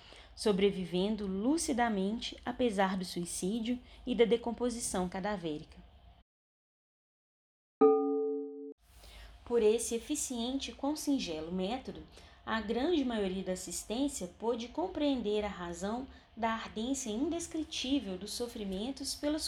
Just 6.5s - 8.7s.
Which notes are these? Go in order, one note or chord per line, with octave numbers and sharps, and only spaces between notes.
C#4 A4